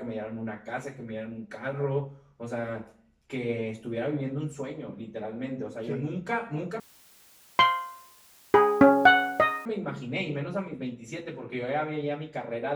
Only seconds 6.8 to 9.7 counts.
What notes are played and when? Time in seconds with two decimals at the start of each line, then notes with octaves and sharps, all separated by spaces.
7.59 C6
8.54 G#4
8.81 C#4
9.05 F#5
9.40 D#5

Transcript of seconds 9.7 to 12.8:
me imaginé, y menos a mis 27, porque yo ya veía mi carrera